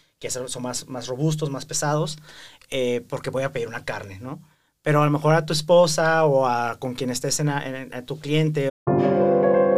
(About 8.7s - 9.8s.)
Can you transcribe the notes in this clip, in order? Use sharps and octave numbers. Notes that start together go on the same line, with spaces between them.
D3 G3 C4 F4
C#5
C5
B4
C5
C#5
C5